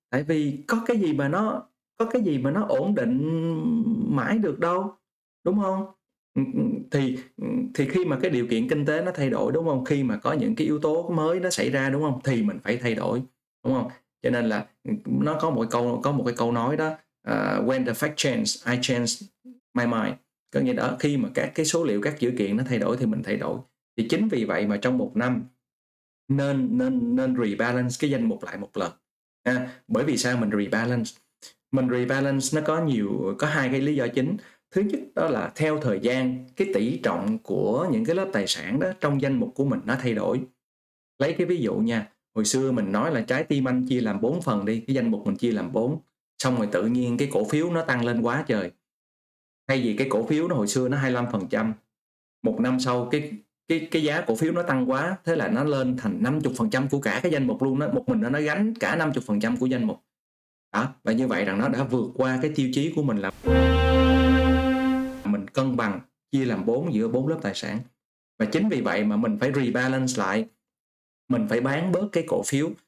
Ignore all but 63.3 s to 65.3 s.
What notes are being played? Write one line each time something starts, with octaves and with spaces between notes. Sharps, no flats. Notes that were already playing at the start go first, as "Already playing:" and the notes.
D#2 C4 A#4